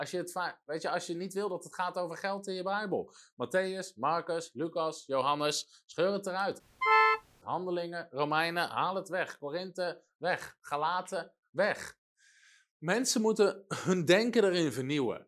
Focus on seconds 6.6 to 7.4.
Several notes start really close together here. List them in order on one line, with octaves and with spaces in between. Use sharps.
C6 A4 A5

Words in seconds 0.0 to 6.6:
Als je, het, weet je, als je niet wil dat het gaat over geld in je Bijbel. Matthäus, Marcus, Lucas, Johannes. Scheur het eruit.